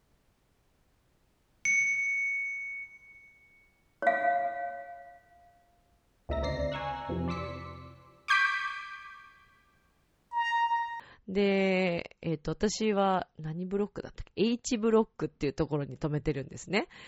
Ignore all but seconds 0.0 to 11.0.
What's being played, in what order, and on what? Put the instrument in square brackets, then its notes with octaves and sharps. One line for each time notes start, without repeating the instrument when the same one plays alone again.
[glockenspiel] C#7
[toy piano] C#5 F5
[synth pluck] C#2 A#2 D#5 E5 A#5 A#6
D2 C4 D5 A#6 C7
G#5 A#5 C#6 E6 F#6
F2 C3 E3 F3
D5 C6 D6 E6 B6 C#7
[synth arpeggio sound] C#6 D6 G6 B6 D7
[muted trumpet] A#5